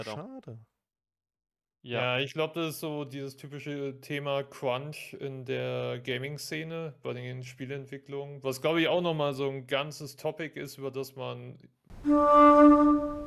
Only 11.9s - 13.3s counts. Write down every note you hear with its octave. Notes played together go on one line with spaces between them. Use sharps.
D4